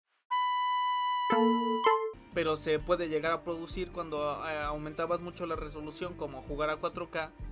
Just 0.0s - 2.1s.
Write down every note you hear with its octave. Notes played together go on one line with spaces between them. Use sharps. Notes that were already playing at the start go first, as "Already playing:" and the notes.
B5
A#3 A4
A4 C6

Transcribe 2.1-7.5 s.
pero se puede llegar a producir cuando eh, aumentabas mucho la resolución como jugar a 4K,